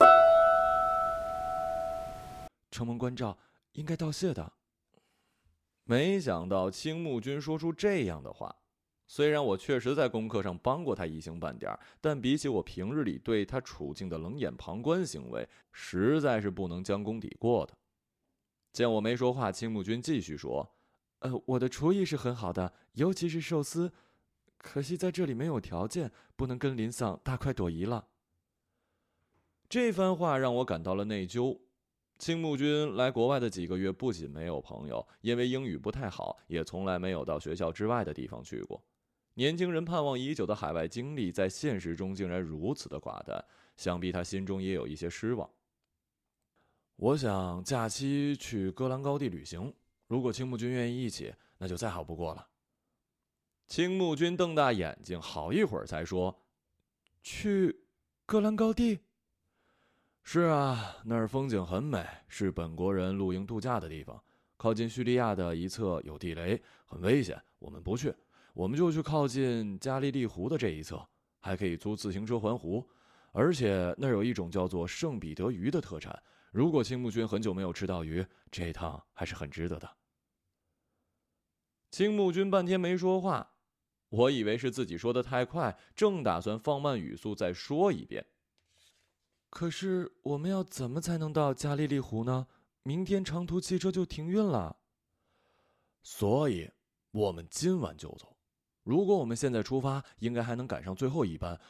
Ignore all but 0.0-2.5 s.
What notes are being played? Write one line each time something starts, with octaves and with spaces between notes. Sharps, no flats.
E5 F#5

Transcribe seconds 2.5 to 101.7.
承蒙关照，应该道谢的。”没想到青木君说出这样的话。虽然我确实在功课上帮过他一星半点但比起我平日里对他处境的冷眼旁观行为，实在是不能将功抵过的。见我没说话，青木君继续说：“呃，我的厨艺是很好的，尤其是寿司。可惜在这里没有条件，不能跟林桑大快朵颐了。”这番话让我感到了内疚。青木君来国外的几个月，不仅没有朋友，因为英语不太好，也从来没有到学校之外的地方去过。年轻人盼望已久的海外经历，在现实中竟然如此的寡淡，想必他心中也有一些失望。我想假期去戈兰高地旅行，如果青木君愿意一起，那就再好不过了。青木君瞪大眼睛，好一会儿才说：“去戈兰高地。”是啊，那儿风景很美，是本国人露营度假的地方。靠近叙利亚的一侧有地雷，很危险，我们不去。我们就去靠近加利利湖的这一侧，还可以租自行车环湖。而且那儿有一种叫做圣彼得鱼的特产。如果青木君很久没有吃到鱼，这一趟还是很值得的。青木君半天没说话，我以为是自己说的太快，正打算放慢语速再说一遍。可是我们要怎么才能到加利利湖呢？明天长途汽车就停运了。所以，我们今晚就走。如果我们现在出发，应该还能赶上最后一班。